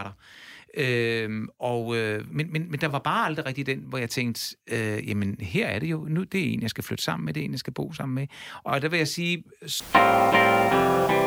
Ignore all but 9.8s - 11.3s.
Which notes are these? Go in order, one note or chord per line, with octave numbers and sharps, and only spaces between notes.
A2 G3 C4 F4 A#4
A2 G3 C4 F4 A#4
F2 C3 E3 G3
C3 E3 G3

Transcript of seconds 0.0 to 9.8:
der. Øhm, og, øh, men, men, men der var bare aldrig rigtig den, hvor jeg tænkte, øh, jamen her er det jo, nu det er en, jeg skal flytte sammen med, det er en, jeg skal bo sammen med. Og der vil jeg sige,